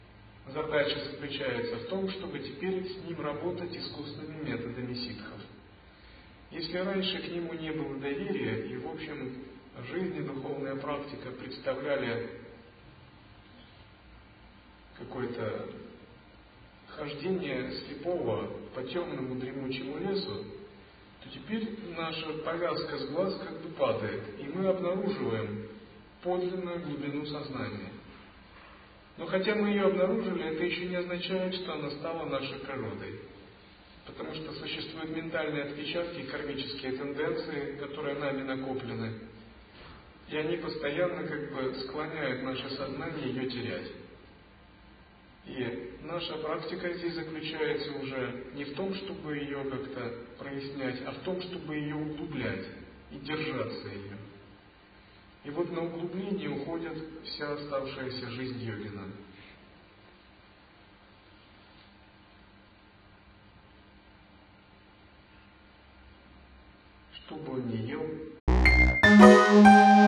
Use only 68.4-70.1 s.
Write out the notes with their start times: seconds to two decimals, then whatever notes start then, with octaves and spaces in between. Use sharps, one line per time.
68.48 B1
68.65 C7
69.03 G#3 A6
69.19 F#4 B4 D#5
69.65 G5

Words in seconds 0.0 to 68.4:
задача заключается в том, чтобы теперь с ним работать искусственными методами ситхов. Если раньше к нему не было доверия, и в общем жизнь и духовная практика представляли какое-то хождение слепого по темному дремучему лесу, то теперь наша повязка с глаз как бы падает, и мы обнаруживаем подлинную глубину сознания. Но хотя мы ее обнаружили, это еще не означает, что она стала нашей природой. Потому что существуют ментальные отпечатки, кармические тенденции, которые нами накоплены. И они постоянно как бы склоняют наше сознание ее терять. И наша практика здесь заключается уже не в том, чтобы ее как-то прояснять, а в том, чтобы ее углублять и держаться ее. И вот на углубление уходит вся оставшаяся жизнь йогина. Что бы он ни ел,